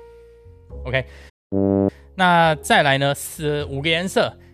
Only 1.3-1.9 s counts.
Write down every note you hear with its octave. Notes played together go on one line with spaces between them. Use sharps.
G2